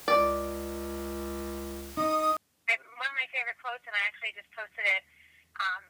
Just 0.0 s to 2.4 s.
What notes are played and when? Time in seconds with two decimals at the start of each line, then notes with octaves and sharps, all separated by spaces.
0.08 C#2 D5
1.97 D#4 D#6